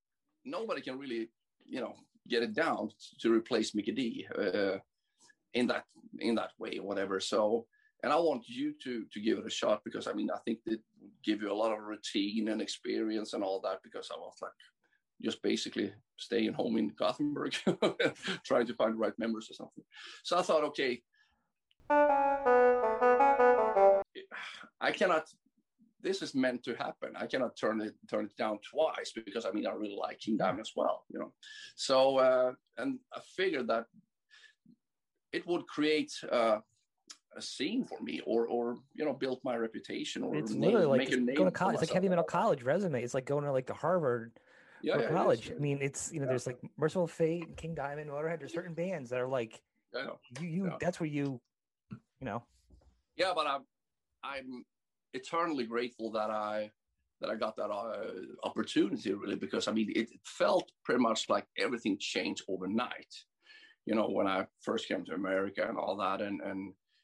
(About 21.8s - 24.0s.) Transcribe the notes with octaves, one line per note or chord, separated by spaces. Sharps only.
D4
C#4
B3
A3
B3
C#4
B3
A3
G3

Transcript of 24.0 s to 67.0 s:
I cannot. This is meant to happen. I cannot turn it turn it down twice because I mean I really like King Diamond as well, you know. So uh, and I figured that it would create. Uh, a scene for me or or you know built my reputation or it's name, literally like going to college. It's like heavy metal college resume. It's like going to like the harvard yeah, yeah college. I mean it's you know yeah. there's like mercyful fate king diamond motorhead there's certain bands that are like you you that's where you you know. Yeah but i'm I'm eternally grateful that I that I got that uh, opportunity really because I mean it, it felt pretty much like everything changed overnight. You know, when I first came to America and all that, and and